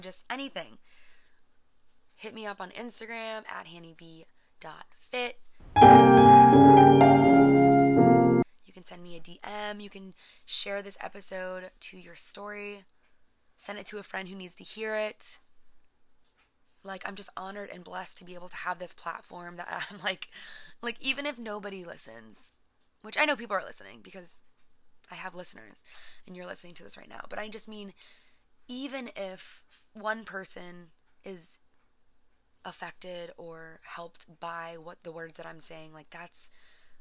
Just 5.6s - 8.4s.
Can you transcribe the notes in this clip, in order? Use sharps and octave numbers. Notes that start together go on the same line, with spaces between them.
G#5
C3 G3 A#3 G5
G#5
C#3 G3 A#3 G#5
G5
F5
C#3 F3 G#3
C3 F3 A#3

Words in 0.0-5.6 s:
just anything, hit me up on Instagram at hannieb.fit.